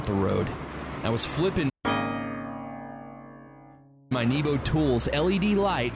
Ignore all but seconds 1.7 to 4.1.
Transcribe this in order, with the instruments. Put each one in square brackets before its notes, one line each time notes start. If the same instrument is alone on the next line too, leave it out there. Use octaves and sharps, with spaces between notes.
[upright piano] G#1 [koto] C#3 D#5 [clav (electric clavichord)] A#3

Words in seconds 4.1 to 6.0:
my Nebo Tools LED light